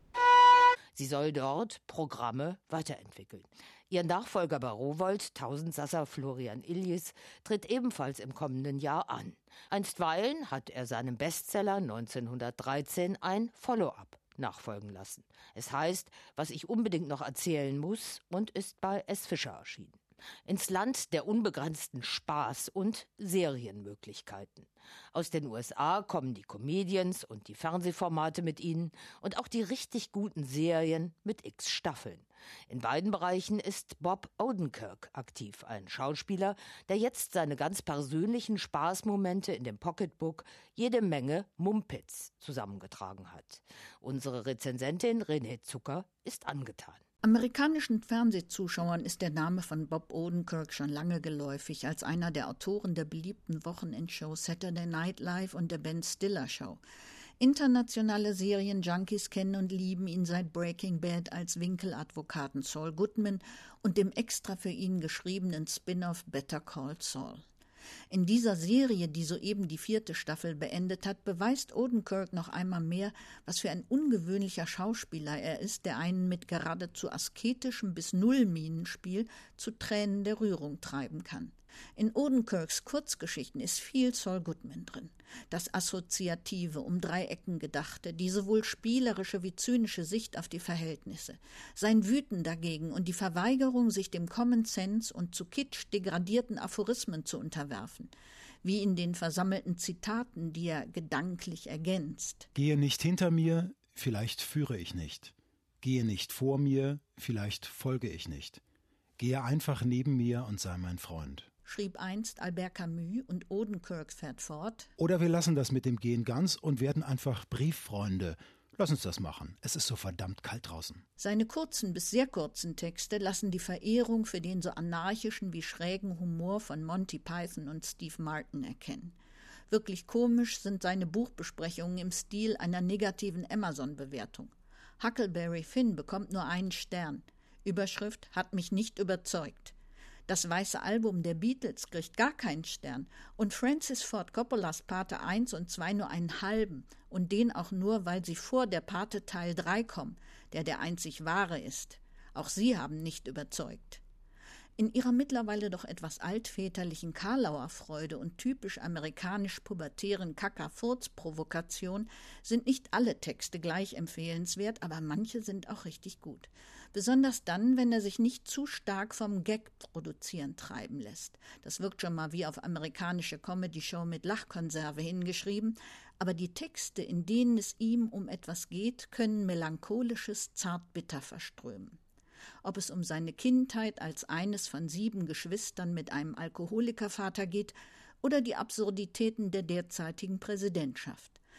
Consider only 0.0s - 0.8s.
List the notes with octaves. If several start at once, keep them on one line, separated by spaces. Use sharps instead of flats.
B4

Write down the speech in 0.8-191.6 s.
Sie soll dort Programme weiterentwickeln. Ihr Nachfolger bei Rowold, Tausendsasser Florian Illies, tritt ebenfalls im kommenden Jahr an. Einstweilen hat er seinem Bestseller 1913 ein Follow-up nachfolgen lassen. Es heißt, was ich unbedingt noch erzählen muss und ist bei S. Fischer erschienen ins Land der unbegrenzten Spaß und Serienmöglichkeiten. Aus den USA kommen die Comedians und die Fernsehformate mit ihnen und auch die richtig guten Serien mit x Staffeln. In beiden Bereichen ist Bob Odenkirk aktiv, ein Schauspieler, der jetzt seine ganz persönlichen Spaßmomente in dem Pocketbook jede Menge Mumpitz zusammengetragen hat. Unsere Rezensentin René Zucker ist angetan. Amerikanischen Fernsehzuschauern ist der Name von Bob Odenkirk schon lange geläufig als einer der Autoren der beliebten Wochenendshow Saturday Night Live und der Ben Stiller Show. Internationale Serienjunkies kennen und lieben ihn seit Breaking Bad als Winkeladvokaten Saul Goodman und dem extra für ihn geschriebenen Spin-off Better Call Saul. In dieser Serie, die soeben die vierte Staffel beendet hat, beweist Odenkirk noch einmal mehr, was für ein ungewöhnlicher Schauspieler er ist, der einen mit geradezu asketischem bis Nullminenspiel zu Tränen der Rührung treiben kann. In Odenkirks Kurzgeschichten ist viel Saul Goodman drin. Das Assoziative, um drei Ecken gedachte, die sowohl spielerische wie zynische Sicht auf die Verhältnisse. Sein Wüten dagegen und die Verweigerung, sich dem Common Sense und zu Kitsch degradierten Aphorismen zu unterwerfen. Wie in den versammelten Zitaten, die er gedanklich ergänzt. Gehe nicht hinter mir, vielleicht führe ich nicht. Gehe nicht vor mir, vielleicht folge ich nicht. Gehe einfach neben mir und sei mein Freund schrieb einst Albert Camus und Odenkirk fährt fort. Oder wir lassen das mit dem Gehen ganz und werden einfach Brieffreunde. Lass uns das machen. Es ist so verdammt kalt draußen. Seine kurzen bis sehr kurzen Texte lassen die Verehrung für den so anarchischen wie schrägen Humor von Monty Python und Steve Martin erkennen. Wirklich komisch sind seine Buchbesprechungen im Stil einer negativen Amazon-Bewertung. Huckleberry Finn bekommt nur einen Stern. Überschrift hat mich nicht überzeugt. Das weiße Album der Beatles kriegt gar keinen Stern und Francis Ford Coppolas Pate 1 und 2 nur einen halben und den auch nur, weil sie vor der Pate Teil 3 kommen, der der einzig wahre ist. Auch sie haben nicht überzeugt. In ihrer mittlerweile doch etwas altväterlichen Karlauer Freude und typisch amerikanisch-pubertären Kackerfurz-Provokation sind nicht alle Texte gleich empfehlenswert, aber manche sind auch richtig gut. Besonders dann, wenn er sich nicht zu stark vom Gag produzieren treiben lässt. Das wirkt schon mal wie auf amerikanische Comedy-Show mit Lachkonserve hingeschrieben, aber die Texte, in denen es ihm um etwas geht, können melancholisches Zartbitter verströmen ob es um seine Kindheit als eines von sieben Geschwistern mit einem Alkoholikervater geht oder die Absurditäten der derzeitigen Präsidentschaft.